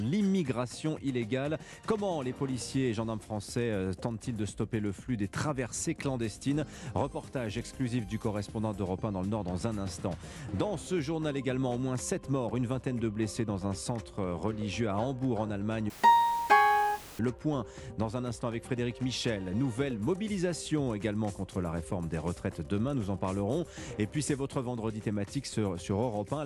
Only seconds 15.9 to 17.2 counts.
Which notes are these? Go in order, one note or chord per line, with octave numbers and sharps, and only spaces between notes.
A#5
G#4 G5 G#5 C#6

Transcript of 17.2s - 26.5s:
Le point dans un instant avec Frédéric Michel. Nouvelle mobilisation également contre la réforme des retraites demain, nous en parlerons. Et puis c'est votre vendredi thématique sur, sur Europe 1.